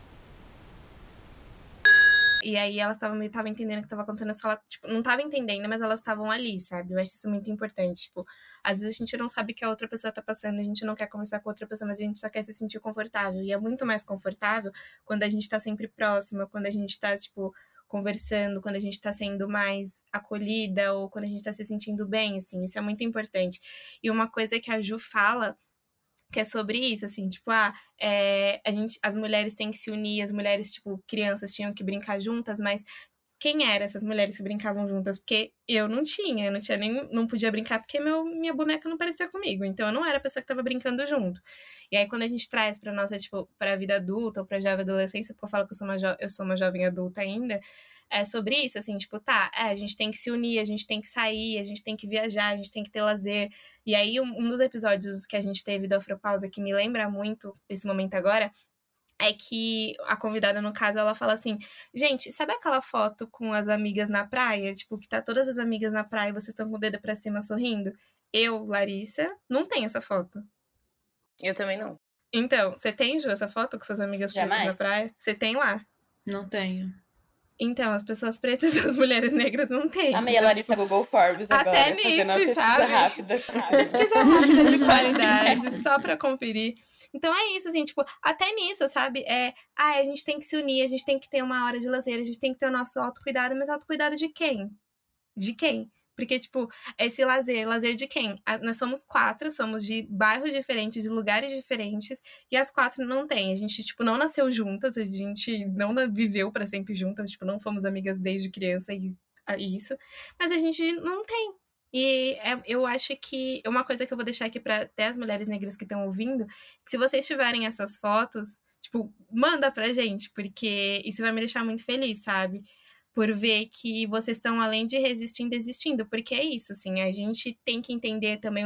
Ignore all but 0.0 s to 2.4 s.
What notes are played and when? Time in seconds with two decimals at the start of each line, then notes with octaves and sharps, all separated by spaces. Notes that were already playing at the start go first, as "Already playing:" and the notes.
1.85 G#6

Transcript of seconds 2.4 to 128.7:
e aí elas estavam meio tava entendendo o que tava acontecendo, ela, tipo, não tava entendendo, mas elas estavam ali, sabe? Eu acho isso muito importante, tipo, às vezes a gente não sabe o que a outra pessoa tá passando, a gente não quer conversar com outra pessoa, mas a gente só quer se sentir confortável, e é muito mais confortável quando a gente tá sempre próxima, quando a gente tá, tipo, conversando, quando a gente tá sendo mais acolhida, ou quando a gente tá se sentindo bem, assim, isso é muito importante. E uma coisa que a Ju fala que é sobre isso, assim, tipo, ah, é, a gente, as mulheres têm que se unir, as mulheres, tipo, crianças tinham que brincar juntas, mas quem eram essas mulheres que brincavam juntas? Porque eu não tinha, eu não tinha nem, não podia brincar porque meu, minha boneca não parecia comigo, então eu não era a pessoa que estava brincando junto. E aí quando a gente traz para nossa, tipo, para a vida adulta ou para jovem adolescência, porque eu falo que eu sou uma, eu sou uma jovem adulta ainda, é sobre isso, assim, tipo, tá, é, a gente tem que se unir, a gente tem que sair, a gente tem que viajar, a gente tem que ter lazer. E aí, um, um dos episódios que a gente teve do Afropausa, que me lembra muito esse momento agora, é que a convidada, no caso, ela fala assim: gente, sabe aquela foto com as amigas na praia? Tipo, que tá todas as amigas na praia e vocês estão com o dedo pra cima sorrindo? Eu, Larissa, não tenho essa foto. Eu também não. Então, você tem, Ju, essa foto com suas amigas na praia? Você tem lá? Não tenho. Então, as pessoas pretas e as mulheres negras não têm. Amei então, a Larissa tipo, Google Forbes agora. Até nisso, pesquisa sabe? rápida. Pesquisa rápida de qualidade, só pra conferir. Então é isso, assim, tipo, até nisso, sabe? É, ah, a gente tem que se unir, a gente tem que ter uma hora de lazer, a gente tem que ter o nosso autocuidado, mas autocuidado de quem? De quem? Porque, tipo, esse lazer, lazer de quem? Nós somos quatro, somos de bairros diferentes, de lugares diferentes, e as quatro não tem. A gente, tipo, não nasceu juntas, a gente não viveu para sempre juntas, tipo, não fomos amigas desde criança e isso, mas a gente não tem. E é, eu acho que uma coisa que eu vou deixar aqui para até as mulheres negras que estão ouvindo, se vocês tiverem essas fotos, tipo, manda pra gente, porque isso vai me deixar muito feliz, sabe? Por ver que vocês estão além de resistindo, existindo, porque é isso, assim, a gente tem que entender também